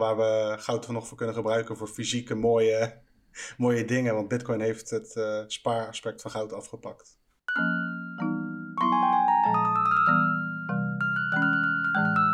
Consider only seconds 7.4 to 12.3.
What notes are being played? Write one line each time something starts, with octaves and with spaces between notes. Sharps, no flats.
F#6
F3 A#3 C#4 F6
E3 G3 B3 D#4
C#6
F#3 B3 E4 C6
G#5
G5
G#5
A#5
A#2 F3 G#3 A5
D#6
D#6
E6
D#6
F6
E6
E3 G3 B3 F6
C3 E3 G3
F6
F#6
E3 G#3 C#4 F#6
F6
F#6
F6
F6
A2 E3 G#3 F#6
F6
E6